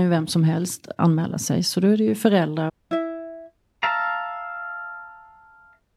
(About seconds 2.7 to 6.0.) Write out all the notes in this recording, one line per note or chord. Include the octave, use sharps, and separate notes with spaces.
E4 E5
E5 F5 A5 A#5